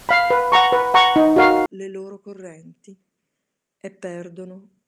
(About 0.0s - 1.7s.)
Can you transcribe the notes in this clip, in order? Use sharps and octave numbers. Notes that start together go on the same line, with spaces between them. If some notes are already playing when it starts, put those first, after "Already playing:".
F5 B5
B4
F#5 A#5 C#6
B4
F#5 A#5 C#6
D#4
F#4 A#4 F5